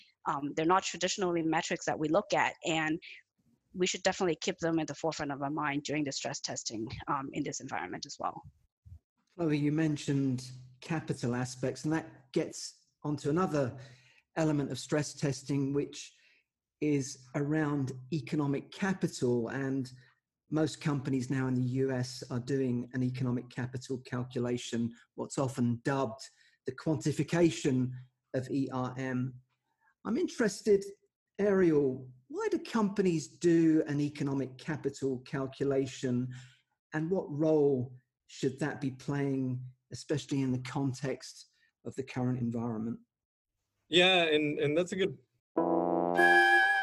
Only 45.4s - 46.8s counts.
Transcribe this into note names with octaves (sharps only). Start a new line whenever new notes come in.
F2 E4 B4
F4 G5 G#6